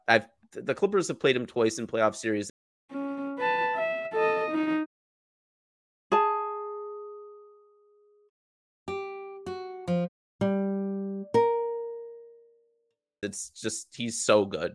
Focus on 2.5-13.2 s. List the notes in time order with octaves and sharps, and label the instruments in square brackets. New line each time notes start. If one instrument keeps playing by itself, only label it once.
[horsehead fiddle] C#4
B4 A5
E5
A4 D#5
D#4
[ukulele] G#4 A5
[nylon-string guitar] G4
F#4
F3
G3
A#4